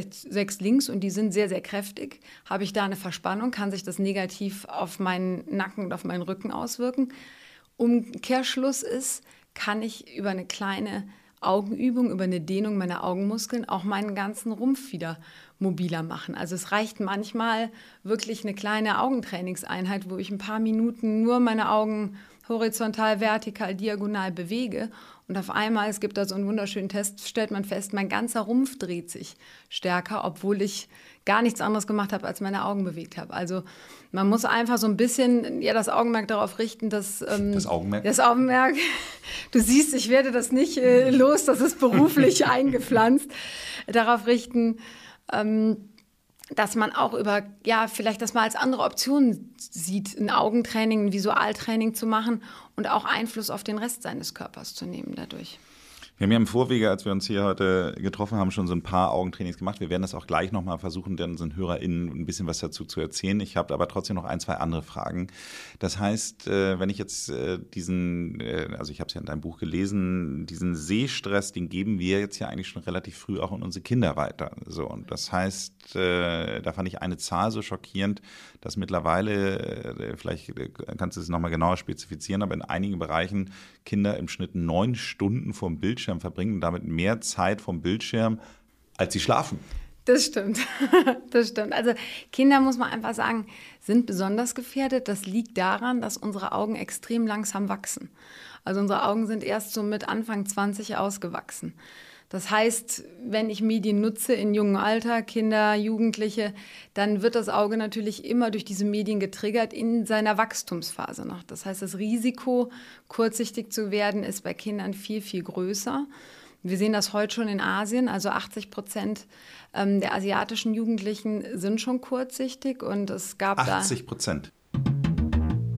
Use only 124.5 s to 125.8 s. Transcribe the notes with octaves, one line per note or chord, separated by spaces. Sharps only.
C#3
C#3
E2
D#2
D#2
A#1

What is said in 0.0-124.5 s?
sechs links und die sind sehr, sehr kräftig. Habe ich da eine Verspannung, kann sich das negativ auf meinen Nacken und auf meinen Rücken auswirken. Umkehrschluss ist, kann ich über eine kleine Augenübung, über eine Dehnung meiner Augenmuskeln auch meinen ganzen Rumpf wieder mobiler machen. Also es reicht manchmal wirklich eine kleine Augentrainingseinheit, wo ich ein paar Minuten nur meine Augen horizontal, vertikal, diagonal bewege. Und auf einmal, es gibt da so einen wunderschönen Test, stellt man fest, mein ganzer Rumpf dreht sich stärker, obwohl ich gar nichts anderes gemacht habe, als meine Augen bewegt habe. Also man muss einfach so ein bisschen ja, das Augenmerk darauf richten, dass... Ähm, das Augenmerk? Das Augenmerk. Du siehst, ich werde das nicht äh, los, das ist beruflich eingepflanzt. Darauf richten, ähm, dass man auch über, ja, vielleicht das mal als andere Option sieht, ein Augentraining, ein Visualtraining zu machen und auch Einfluss auf den Rest seines Körpers zu nehmen dadurch. Wir haben ja im Vorwege, als wir uns hier heute getroffen haben, schon so ein paar Augentrainings gemacht. Wir werden das auch gleich nochmal versuchen, dann unseren HörerInnen ein bisschen was dazu zu erzählen. Ich habe aber trotzdem noch ein, zwei andere Fragen. Das heißt, äh, wenn ich jetzt äh, diesen, äh, also ich habe es ja in deinem Buch gelesen, diesen Sehstress, den geben wir jetzt ja eigentlich schon relativ früh auch an unsere Kinder weiter. So, und das heißt, da fand ich eine Zahl so schockierend, dass mittlerweile, vielleicht kannst du es nochmal genauer spezifizieren, aber in einigen Bereichen Kinder im Schnitt neun Stunden vorm Bildschirm Bildschirm verbringen und damit mehr Zeit vom Bildschirm, als sie schlafen. Das stimmt. Das stimmt. Also Kinder, muss man einfach sagen, sind besonders gefährdet. Das liegt daran, dass unsere Augen extrem langsam wachsen. Also unsere Augen sind erst so mit Anfang 20 ausgewachsen. Das heißt, wenn ich Medien nutze in jungem Alter, Kinder, Jugendliche, dann wird das Auge natürlich immer durch diese Medien getriggert in seiner Wachstumsphase noch. Das heißt, das Risiko, kurzsichtig zu werden, ist bei Kindern viel, viel größer. Wir sehen das heute schon in Asien, also 80 Prozent ähm, der asiatischen Jugendlichen sind schon kurzsichtig und es gab 80 Prozent.